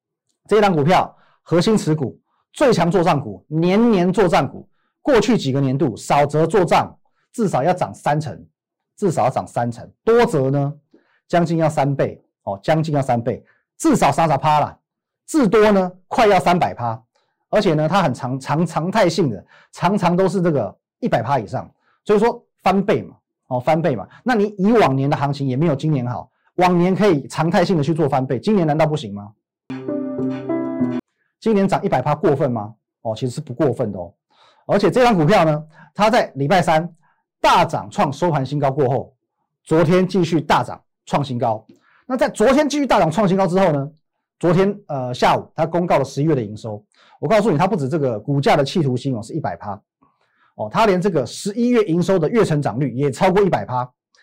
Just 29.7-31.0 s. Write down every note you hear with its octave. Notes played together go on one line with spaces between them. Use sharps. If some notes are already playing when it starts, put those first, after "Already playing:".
Already playing: C3
D4
C3
E4
B2